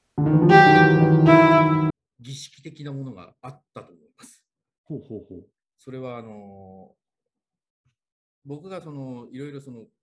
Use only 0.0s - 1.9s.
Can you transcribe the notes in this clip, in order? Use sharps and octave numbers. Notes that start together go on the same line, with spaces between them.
D3
D#3
E3
F3
F#3 G4
D#3
E3
E3
D#3
D#3 E4